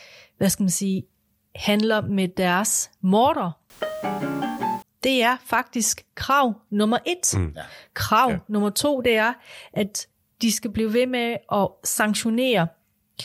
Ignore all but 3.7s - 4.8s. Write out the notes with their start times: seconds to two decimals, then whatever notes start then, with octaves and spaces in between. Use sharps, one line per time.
3.83 D#5
4.03 B1 E2 G3 D4 G#4 F#5
4.20 D3 F3 G#3 C#4 D4
4.42 A#3 D4 C#5 G5
4.59 B1 A#2 G3 G4 G#5 A5